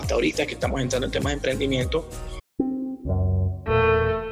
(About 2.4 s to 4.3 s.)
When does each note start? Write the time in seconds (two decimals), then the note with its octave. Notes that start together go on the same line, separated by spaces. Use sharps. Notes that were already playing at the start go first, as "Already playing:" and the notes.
2.59 C4
3.05 C#2 F#2
3.68 E1 A#2 A3